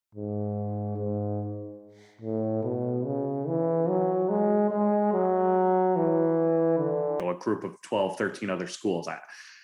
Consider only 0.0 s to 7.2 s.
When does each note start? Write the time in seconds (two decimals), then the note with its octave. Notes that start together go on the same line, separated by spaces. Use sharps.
0.15 G#2
0.97 G#2
2.21 A2
2.63 B2
3.05 C#3
3.47 E3
3.88 F#3
4.29 G#3
4.71 G#3
5.13 F#3
5.96 E3
6.78 D3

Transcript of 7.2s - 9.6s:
know, a group of 12, 13 other schools? I,